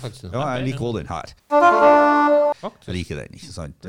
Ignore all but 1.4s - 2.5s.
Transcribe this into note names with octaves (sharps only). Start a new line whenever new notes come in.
D4
F4
A3
D4